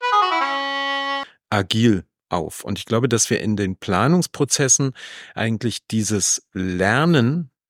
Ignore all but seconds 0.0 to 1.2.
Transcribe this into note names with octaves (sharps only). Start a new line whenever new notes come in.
B4
G#4
F#4
E4
C#4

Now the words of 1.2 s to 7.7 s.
agil auf. Und ich glaube, dass wir in den Planungsprozessen eigentlich dieses Lernen,